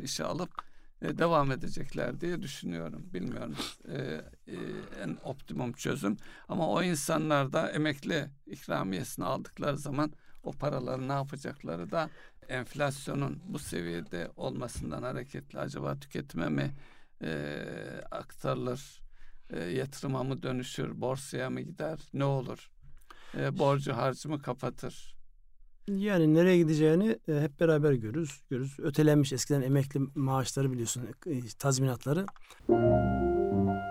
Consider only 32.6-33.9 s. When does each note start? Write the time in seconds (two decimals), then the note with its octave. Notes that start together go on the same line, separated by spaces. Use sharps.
32.69 A#2 F5
32.80 D#5
32.86 C2
32.91 F5
33.02 C2
33.19 F3
33.34 G3
33.51 G2
33.67 F5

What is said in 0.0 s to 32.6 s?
işe alıp e, devam edecekler diye düşünüyorum. Bilmiyorum e, e, en optimum çözüm. Ama o insanlar da emekli ikramiyesini aldıkları zaman o paraları ne yapacakları da enflasyonun bu seviyede olmasından hareketli acaba tüketime mi e, aktarılır, e, yatırıma mı dönüşür, borsaya mı gider, ne olur? E, borcu harcımı kapatır. Yani nereye gideceğini e, hep beraber görürüz. görürüz. Ötelenmiş eskiden emekli maaşları biliyorsun e, tazminatları